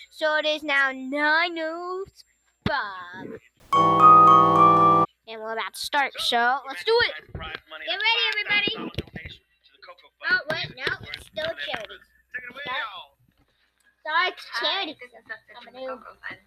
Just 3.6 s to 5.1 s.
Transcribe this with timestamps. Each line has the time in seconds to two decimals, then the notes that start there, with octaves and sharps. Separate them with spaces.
3.73 G#2 E3 G3 C#6
4.00 D#6
4.27 C#6
4.56 D6
4.77 D6